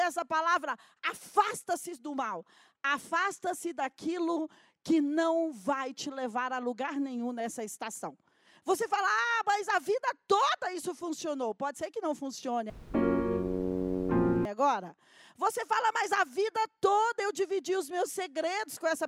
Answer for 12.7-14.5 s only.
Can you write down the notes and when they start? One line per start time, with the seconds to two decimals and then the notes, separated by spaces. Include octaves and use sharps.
12.94 F#2 A#3 C#4 F4
13.23 F#2
14.09 A#2 F3 C4 F4